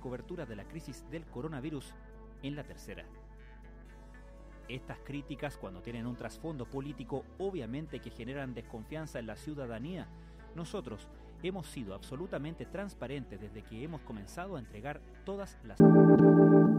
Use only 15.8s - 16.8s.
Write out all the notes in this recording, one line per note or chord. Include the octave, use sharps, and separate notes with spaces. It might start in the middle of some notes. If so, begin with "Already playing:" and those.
Already playing: E3 A3 D4 G4
E3 A3 D4 G4